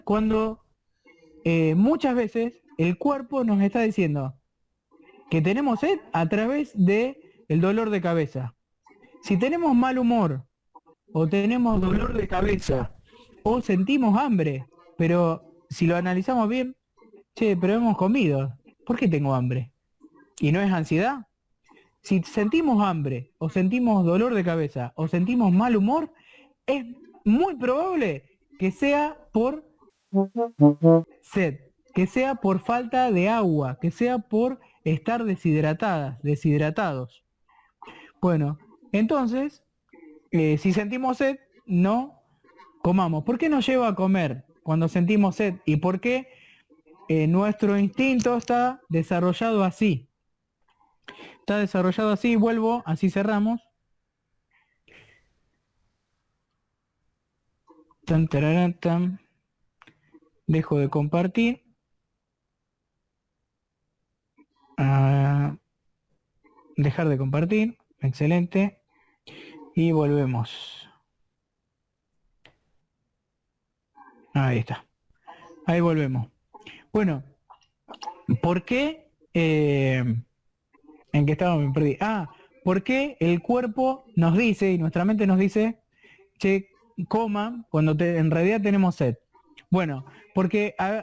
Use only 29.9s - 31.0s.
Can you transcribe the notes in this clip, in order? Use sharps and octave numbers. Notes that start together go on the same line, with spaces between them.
G3
A#3
D3
E3